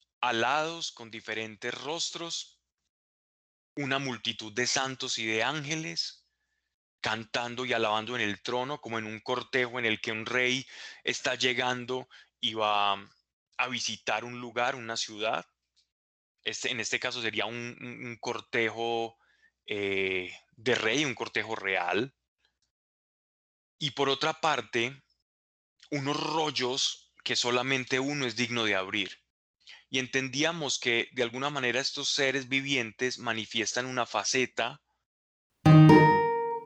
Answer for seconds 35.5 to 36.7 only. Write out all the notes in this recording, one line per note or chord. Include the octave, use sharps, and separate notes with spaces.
D#3
A#4